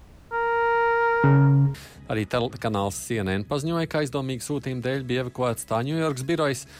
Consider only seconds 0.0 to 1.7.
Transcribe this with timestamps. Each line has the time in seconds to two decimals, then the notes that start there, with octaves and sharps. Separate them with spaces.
0.32 A#4
1.24 C#3